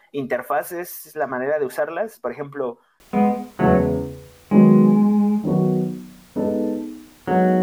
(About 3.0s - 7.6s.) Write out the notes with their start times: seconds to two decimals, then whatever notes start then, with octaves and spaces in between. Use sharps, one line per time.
3.13 G#3 B3
3.59 E2 C#3 F#3 G#3 A3
4.51 D#3 F#3 G#3 B3 F#4
5.43 D#3 F#3 B3 F#4
6.36 G#3 B3 D#4 A4
7.27 F#3 G#3 B3 D#4 A4